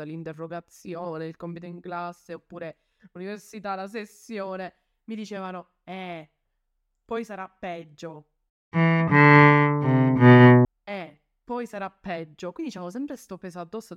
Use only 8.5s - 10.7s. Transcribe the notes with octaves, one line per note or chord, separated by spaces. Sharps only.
E3
D3
C3
B2